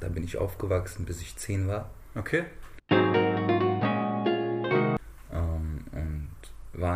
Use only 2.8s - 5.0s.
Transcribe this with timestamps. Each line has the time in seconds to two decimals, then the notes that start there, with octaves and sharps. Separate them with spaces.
2.91 G#2 F#3 C4 D#4 G#4 C5
3.14 F#4 A#4
3.37 F#4
3.49 F4
3.60 F#4
3.81 A#2 G#3 C#4
4.26 F4 G#4
4.64 C5
4.71 C3 D#3 G#3 F#4 A#4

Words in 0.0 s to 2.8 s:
da bin ich aufgewachsen, bis ich zehn war. Okay.